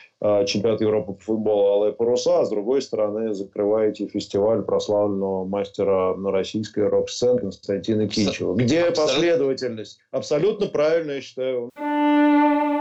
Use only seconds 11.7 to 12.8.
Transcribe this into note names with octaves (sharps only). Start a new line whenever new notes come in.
D4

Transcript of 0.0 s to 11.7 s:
э, чемпионат Европы по футболу «Алые паруса», а с другой стороны, закрываете фестиваль прославленного мастера на российской рок-сцены Константина Кинчева. Где последовательность? Абсолютно правильно, я считаю.